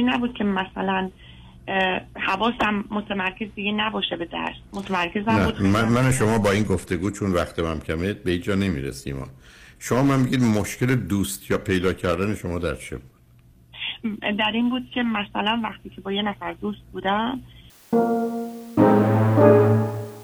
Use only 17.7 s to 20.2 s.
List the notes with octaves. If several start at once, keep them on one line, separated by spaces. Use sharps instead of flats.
A#3
A2 G#3 C4 D#4
D4 G#4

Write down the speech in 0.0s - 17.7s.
نبود که مثلا حواسم متمرکز دیگه نباشه به درس. متمرکزم نه بود من, من شما با این گفتگو چون وقت من کمه به اینجا نمی‌رسیم. شما من میگید مشکل دوست یا پیدا کردن شما در چه بود؟ در این بود که مثلا وقتی که با یه نفر دوست بودم